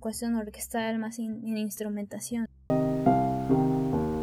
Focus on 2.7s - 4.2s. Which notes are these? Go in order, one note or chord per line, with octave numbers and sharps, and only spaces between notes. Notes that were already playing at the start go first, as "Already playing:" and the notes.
Already playing: C3 D#3 D#5
C2 F5
C3 D#3
D#2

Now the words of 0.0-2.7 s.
cuestión orquestal, más en, instrumentación.